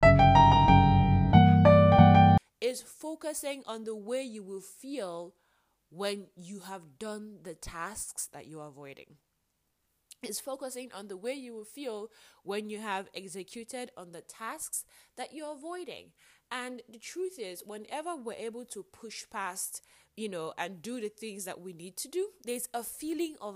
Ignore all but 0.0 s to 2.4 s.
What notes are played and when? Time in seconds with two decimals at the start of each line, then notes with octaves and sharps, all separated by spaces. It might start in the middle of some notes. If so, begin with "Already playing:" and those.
0.03 G1 F#2 C#3 E5
0.19 G5
0.35 A#5
0.52 A#5
0.68 G1 F#2 C#3 G5
1.33 G2 E3 G3 A#3 F#5
1.65 D5
1.92 G5
1.98 G2 E3 G3 A#3 F#5
2.15 G5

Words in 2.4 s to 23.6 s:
is focusing on the way you will feel when you have done the tasks that you're avoiding is focusing on the way you will feel when you have executed on the tasks that you're avoiding. And the truth is, whenever we're able to push past, you know, and do the things that we need to do, there's a feeling of